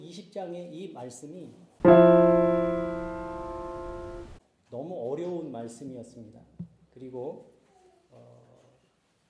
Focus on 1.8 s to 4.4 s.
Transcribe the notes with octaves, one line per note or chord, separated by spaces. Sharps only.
F3 E4